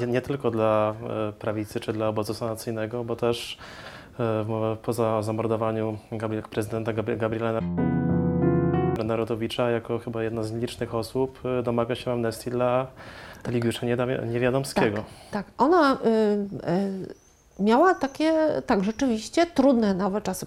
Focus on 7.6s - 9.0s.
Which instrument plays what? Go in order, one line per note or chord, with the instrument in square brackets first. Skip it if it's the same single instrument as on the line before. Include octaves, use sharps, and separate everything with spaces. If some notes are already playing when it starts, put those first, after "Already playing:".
Already playing: [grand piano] F2
C#3 E3 B3 B4
F2
C#3 E3 F4
F#4